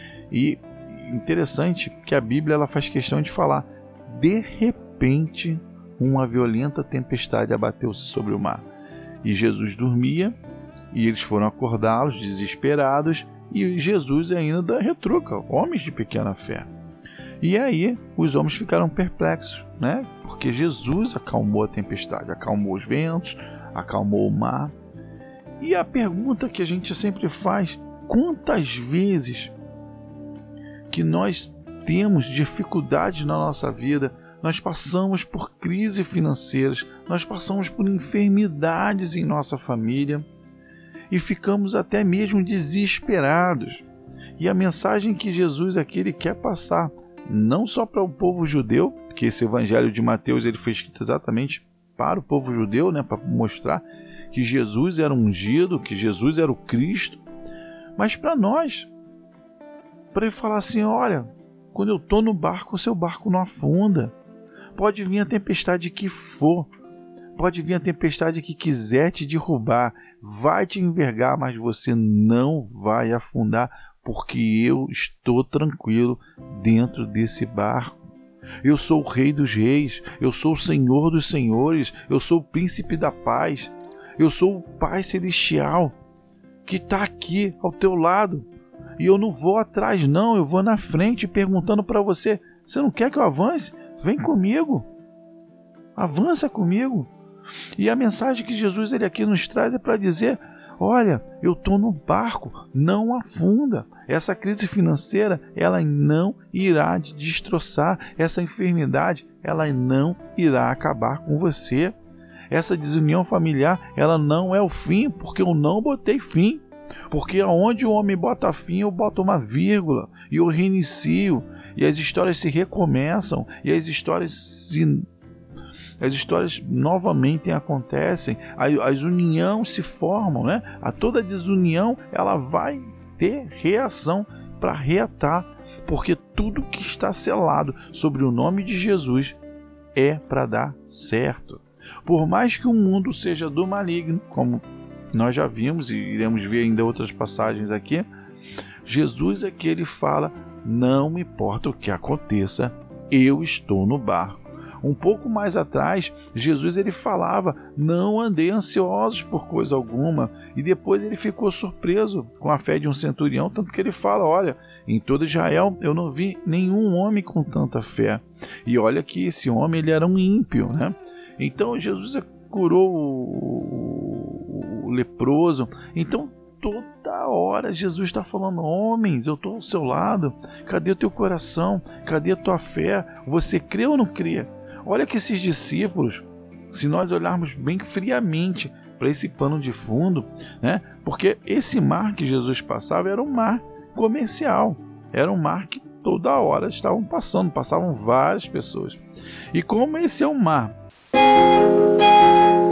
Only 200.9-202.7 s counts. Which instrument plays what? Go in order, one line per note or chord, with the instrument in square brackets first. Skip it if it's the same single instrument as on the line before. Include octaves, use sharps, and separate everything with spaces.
[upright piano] C4 [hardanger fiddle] G#4
[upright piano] F3
G#3
G#3
[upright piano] G#3 [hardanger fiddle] G#5
[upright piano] F3
G#3